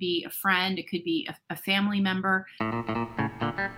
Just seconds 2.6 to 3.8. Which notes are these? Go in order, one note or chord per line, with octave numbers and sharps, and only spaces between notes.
A2
A#2
A2
A#2
A2 C#3
A#2 D3
G3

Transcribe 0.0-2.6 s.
be a friend, it could be a, a family member,